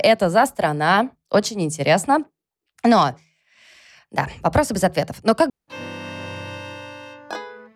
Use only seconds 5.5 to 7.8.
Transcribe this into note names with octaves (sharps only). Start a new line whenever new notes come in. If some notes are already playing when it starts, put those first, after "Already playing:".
G2 B2 E3 D4 C5 A#5
A3 G#4 B4 G#5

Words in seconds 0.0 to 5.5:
это за страна? Очень интересно. Но, да, вопросы без ответов. Но как